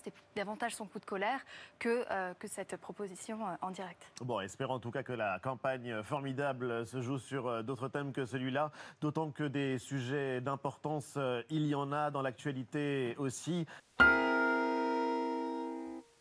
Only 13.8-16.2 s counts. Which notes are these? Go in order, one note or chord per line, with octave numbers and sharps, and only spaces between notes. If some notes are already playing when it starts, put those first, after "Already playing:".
C4 E4 G#4 A#4 F6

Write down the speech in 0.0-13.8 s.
c'était davantage son coup de colère que, euh, que cette proposition euh, en direct. Bon, espérons en tout cas que la campagne formidable se joue sur euh, d'autres thèmes que celui-là, d'autant que des sujets d'importance, euh, il y en a dans l'actualité aussi.